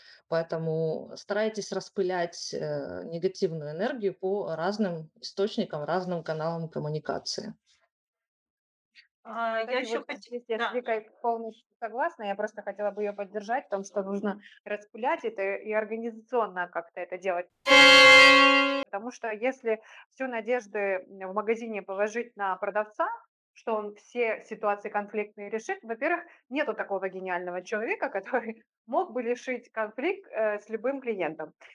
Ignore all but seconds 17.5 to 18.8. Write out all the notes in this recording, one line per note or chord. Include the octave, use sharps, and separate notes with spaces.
C#4 C5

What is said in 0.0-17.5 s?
Поэтому старайтесь распылять э, негативную энергию по разным источникам, разным каналам коммуникации. А, я еще вот хотела... я с Да, Викой полностью согласна. Я просто хотела бы ее поддержать в том, что нужно распылять это и организационно как-то это делать.